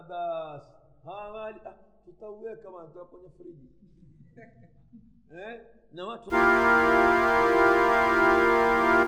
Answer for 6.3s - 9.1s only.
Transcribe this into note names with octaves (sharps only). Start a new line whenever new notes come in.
A#3 E4 F4 G4 A#4 F5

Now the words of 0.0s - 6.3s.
basi hawali ah, tutauweka bana kwenye friji eh? na watu